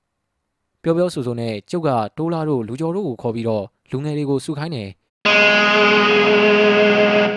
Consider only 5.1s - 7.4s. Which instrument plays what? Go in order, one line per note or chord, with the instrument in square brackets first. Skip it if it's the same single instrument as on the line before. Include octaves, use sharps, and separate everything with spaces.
[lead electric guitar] B1 G#3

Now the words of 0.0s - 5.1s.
ပြောပြောဆိုဆိုနဲ့ကျုပ်ကတိုးလာတို့လူကျော်တို့ကိုခေါ်ပြီးတော့လူငယ်တွေကိုစုခိုင်းတယ်